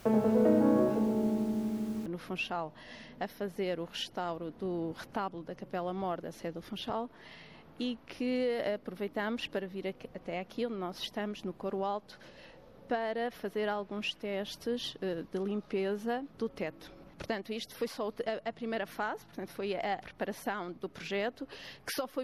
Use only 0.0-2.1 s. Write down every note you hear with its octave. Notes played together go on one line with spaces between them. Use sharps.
A3
G#3
A3
B3
D#4
C#4
F#3
G#3
A3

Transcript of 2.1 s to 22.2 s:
no Funchal a fazer o restauro do retábulo da Capela Mor da sede do Funchal e que aproveitamos para vir aqui, até aqui onde nós estamos, no Coro Alto, para fazer alguns testes eh, de limpeza do teto. Portanto, isto foi só a, primeira fase, portanto, foi a preparação do projeto, que só foi